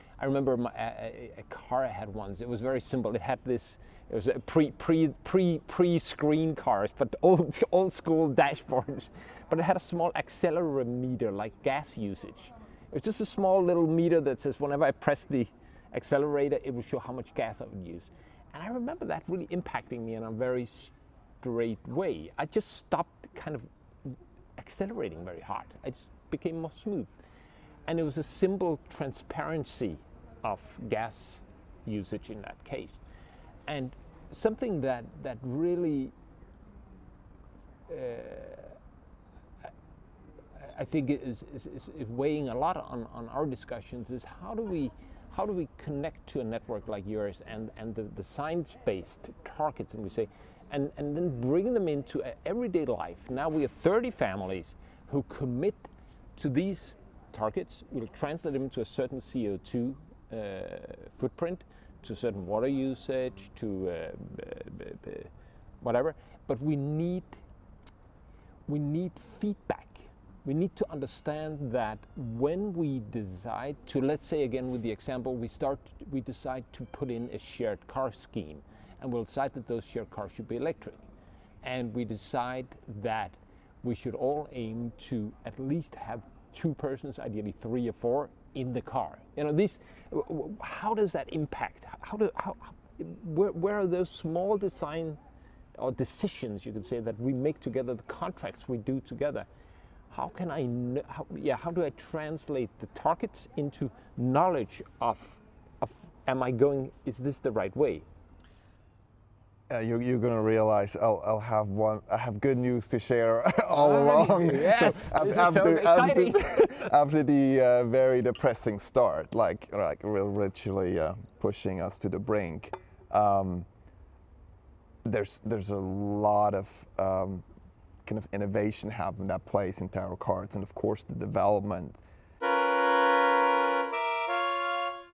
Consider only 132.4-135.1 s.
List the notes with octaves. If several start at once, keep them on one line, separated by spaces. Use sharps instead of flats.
C#4 F4 A#4 B4
A#4 E5 D6
F4 C#5 F5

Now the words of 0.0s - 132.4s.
I remember my, a, a- car I had once. It was very simple. It had this. It was a pre pre pre pre screen cars, but old old school dashboards. But it had a small accelerometer, like gas usage. It was just a small little meter that says whenever I press the accelerator, it will show how much gas I would use. And I remember that really impacting me in a very straight way. I just stopped kind of accelerating very hard. I just became more smooth. And it was a simple transparency of gas usage in that case. And something that, that really uh, I think is, is, is weighing a lot on, on our discussions is how do we how do we connect to a network like yours and, and the, the science-based targets and we say and, and then bring them into everyday life. Now we have 30 families who commit to these targets. We'll translate them to a certain CO2 uh, footprint, to certain water usage, to uh, whatever. But we need we need feedback. We need to understand that when we decide to, let's say again with the example, we start, we decide to put in a shared car scheme, and we'll decide that those shared cars should be electric, and we decide that we should all aim to at least have two persons, ideally three or four, in the car. You know, this. How does that impact? How do how, where, where are those small design or decisions you could say that we make together, the contracts we do together. How can I, how, yeah, how do I translate the targets into knowledge of, of, am I going, is this the right way? Uh, you're, you're going to realize I'll, I'll have one. I have good news to share all Ah, along. yes, af- this is so after, after, after the uh, very depressing start, like like literally uh, pushing us to the brink, um, there's there's a lot of um, kind of innovation happening that plays in tarot cards, and of course the development